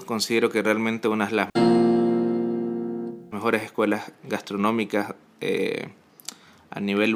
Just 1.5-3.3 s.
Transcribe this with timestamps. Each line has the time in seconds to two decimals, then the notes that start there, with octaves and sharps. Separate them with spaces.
1.55 C2 F3 A#3 C4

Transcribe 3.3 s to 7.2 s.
mejores escuelas gastronómicas eh, a nivel